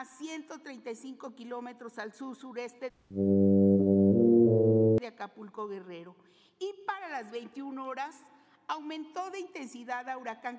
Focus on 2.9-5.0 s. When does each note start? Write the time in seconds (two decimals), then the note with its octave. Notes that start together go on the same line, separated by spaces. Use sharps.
3.13 G2
3.79 G2
4.12 A#2
4.46 A2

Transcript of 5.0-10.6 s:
de Acapulco Guerrero y para las 21 horas aumentó de intensidad a huracán